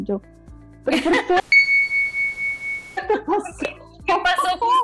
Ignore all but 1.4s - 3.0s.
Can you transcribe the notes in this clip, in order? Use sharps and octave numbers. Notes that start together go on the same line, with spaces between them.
C#7